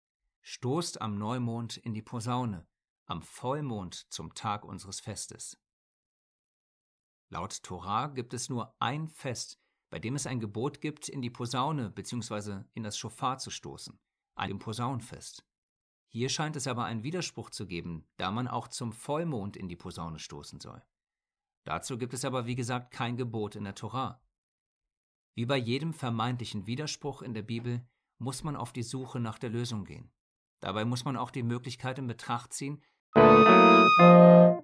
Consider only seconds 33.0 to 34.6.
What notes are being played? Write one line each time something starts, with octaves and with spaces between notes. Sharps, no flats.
D2 A#2 A3 B4 D#6
F#3 A3 A#3 E4
G2 A#2 F3 F4 D#5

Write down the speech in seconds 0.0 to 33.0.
Stoßt am Neumond in die Posaune, am Vollmond zum Tag unseres Festes. Laut Torah gibt es nur ein Fest, bei dem es ein Gebot gibt, in die Posaune bzw. in das Schofar zu stoßen, einem Posaunenfest. Hier scheint es aber einen Widerspruch zu geben, da man auch zum Vollmond in die Posaune stoßen soll. Dazu gibt es aber wie gesagt kein Gebot in der Torah. Wie bei jedem vermeintlichen Widerspruch in der Bibel muss man auf die Suche nach der Lösung gehen. Dabei muss man auch die Möglichkeit in Betracht ziehen,